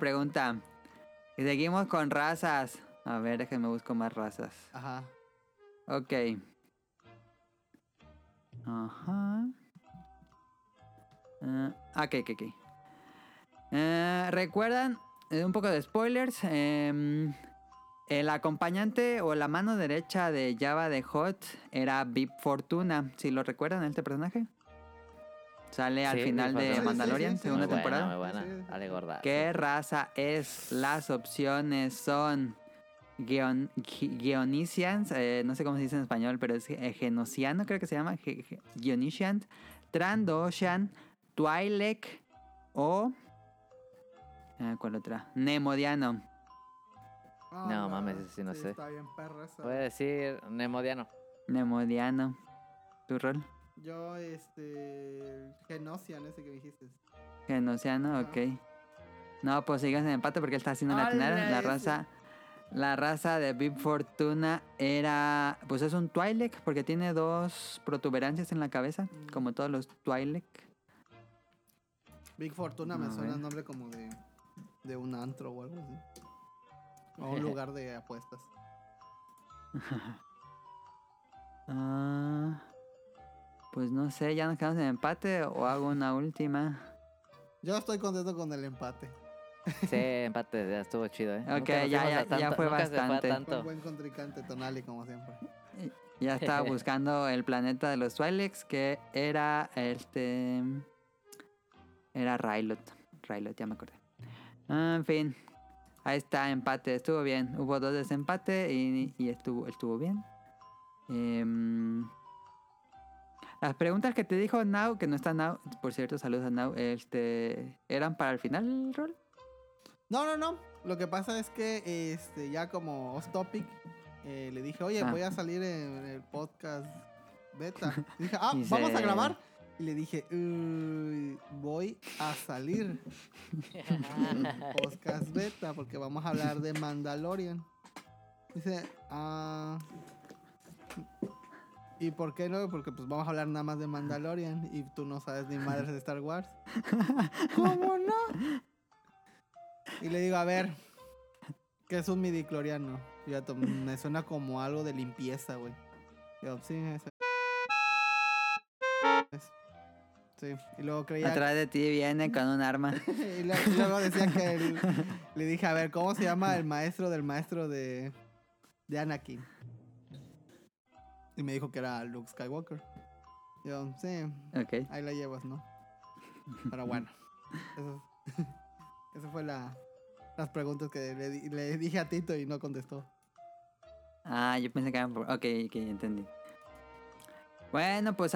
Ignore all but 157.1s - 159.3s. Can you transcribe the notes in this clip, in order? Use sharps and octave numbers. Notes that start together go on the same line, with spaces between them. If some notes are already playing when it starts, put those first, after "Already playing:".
B4
G#5 E6
C5
C#4 A4 A#4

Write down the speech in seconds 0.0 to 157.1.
pregunta. Y seguimos con razas. A ver, déjenme busco más razas. Ajá. Ok. Ajá. Ah, ok, ok, ok. Eh, ¿Recuerdan? Eh, un poco de spoilers. em, el acompañante o la mano derecha de Java de Hot era Vip Fortuna. Si lo recuerdan, este personaje. Sale al Sí, final de. Mandalorian, Sí, sí, sí, segunda muy temporada. Buena, muy buena. Dale gorda. ¿Qué raza es? Las opciones son Geon, Geonisians, eh, no sé cómo se dice en español, pero es eh, Genosiano, creo que se llama, Ge- Ge- Geonisian, Trandoshan, Twi'lek o... eh, ¿Cuál otra? Nemodiano. Ah, No, va, mames, sí no sé. Está bien perra esa. Voy a decir Nemodiano. Nemodiano. ¿Tu rol? Yo, este. Genosian, ese que dijiste. Genosiano, ok. No, pues sigas en empate porque él está haciendo la final. La raza, la raza de Big Fortuna era, pues es un Twi'lek porque tiene dos protuberancias en la cabeza, Mm. como todos los Twi'lek. Big Fortuna me suena el nombre como de. De un antro o algo así. O un lugar de apuestas. Ah, pues no sé, ya nos quedamos en empate o hago una última. Yo estoy contento con el empate. Sí, empate, ya estuvo chido, ¿eh? Ok, ya, ya, tanto- ya fue bastante. Fue tanto. un buen contrincante Tonali, como siempre. Ya estaba buscando el planeta de los Twi'leks que era este era Rylot. Rylot, ya me acordé. Ah, en fin. Ahí está, empate, estuvo bien. Hubo dos desempate y, y estuvo, estuvo bien. Em, las preguntas que te dijo Now, que no está Now, por cierto, saludos a Now, este, ¿eran para el final, Rol? No, no, no. Lo que pasa es que este, ya como off topic, eh, le dije, oye, Ah. voy a salir en el podcast beta. Y dije, ah, Y vamos se- a grabar. Y le dije, "Uy, voy a salir en el podcast beta porque vamos a hablar de Mandalorian. Dice, ah. ¿Y por qué no? Porque pues vamos a hablar nada más de Mandalorian y tú no sabes ni madres de Star Wars. ¿Cómo no? Y le digo, a ver, ¿qué es un midicloriano? Ya me suena como algo de limpieza, güey. Yo, sí, eso